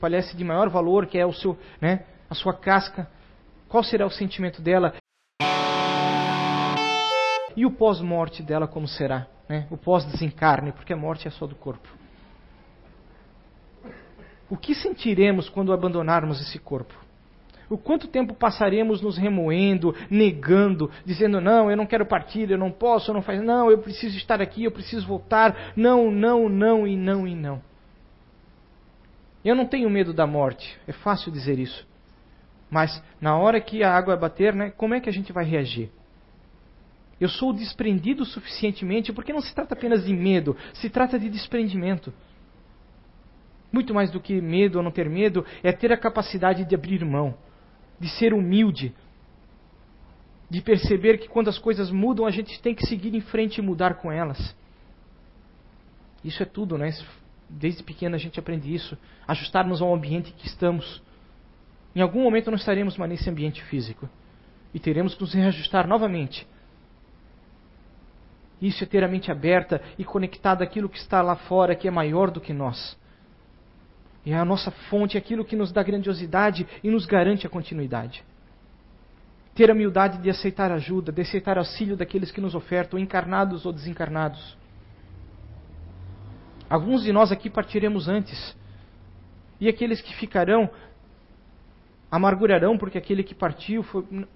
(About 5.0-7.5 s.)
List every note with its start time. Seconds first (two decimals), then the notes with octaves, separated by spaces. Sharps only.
5.41 D3 F#3 F#5
6.77 A4
7.10 C5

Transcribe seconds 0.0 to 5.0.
parece de maior valor, que é o seu, né, a sua casca, qual será o sentimento dela